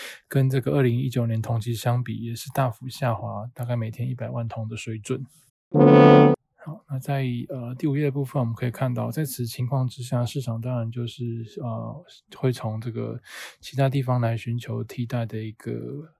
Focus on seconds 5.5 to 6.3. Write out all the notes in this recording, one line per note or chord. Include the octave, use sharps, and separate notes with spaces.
D3 F3 F#3 A3 B3 C4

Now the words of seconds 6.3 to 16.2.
好，那在呃第五页的部分，我们可以看到，在此情况之下，市场当然就是呃会从这个其他地方来寻求替代的一个